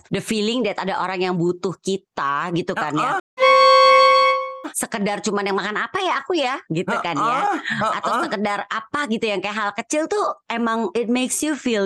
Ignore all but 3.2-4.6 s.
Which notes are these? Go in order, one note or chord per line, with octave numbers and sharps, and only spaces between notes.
C5 C#6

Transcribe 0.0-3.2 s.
The feeling that ada orang yang butuh kita gitu kan ya.